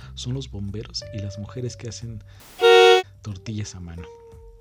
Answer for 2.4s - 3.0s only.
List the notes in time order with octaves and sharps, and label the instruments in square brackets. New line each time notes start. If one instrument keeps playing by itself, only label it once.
[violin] F#4 [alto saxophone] A#4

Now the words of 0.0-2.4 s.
son los bomberos y las mujeres que hacen